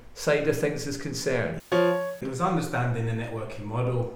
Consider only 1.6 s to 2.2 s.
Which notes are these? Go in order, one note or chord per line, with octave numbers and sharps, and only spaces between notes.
F3 C#5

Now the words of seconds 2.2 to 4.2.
It was understanding the networking model.